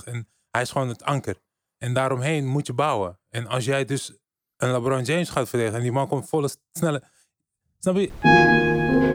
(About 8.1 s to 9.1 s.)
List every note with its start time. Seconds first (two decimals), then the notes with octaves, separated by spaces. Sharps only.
8.24 D#3 A#3 F4 G#5
8.89 C4 F#4 A#4